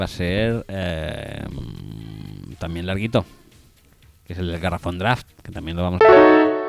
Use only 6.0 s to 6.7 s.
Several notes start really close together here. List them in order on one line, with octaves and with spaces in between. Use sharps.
A4 E5 F#4 C#5 D#4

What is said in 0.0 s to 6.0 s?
va a ser eh, también larguito. Que es el del Garrafón Draft, que también lo vamos